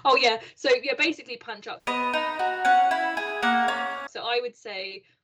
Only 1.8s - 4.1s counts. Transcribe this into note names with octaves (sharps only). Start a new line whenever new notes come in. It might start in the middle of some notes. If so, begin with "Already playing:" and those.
B3 D#5
D#4
F#4
C#4 F#5
E4
G#4
A#3 F#5
C#4